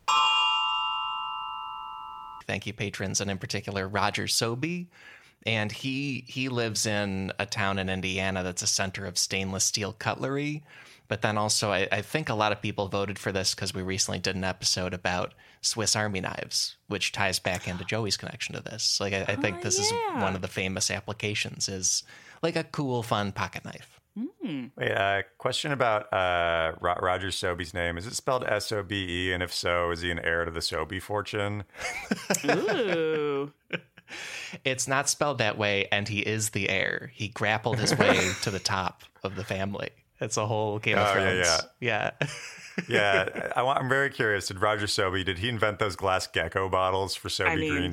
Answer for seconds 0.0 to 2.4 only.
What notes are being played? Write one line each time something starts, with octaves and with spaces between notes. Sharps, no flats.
A5 B5 C6 D6 E6 F7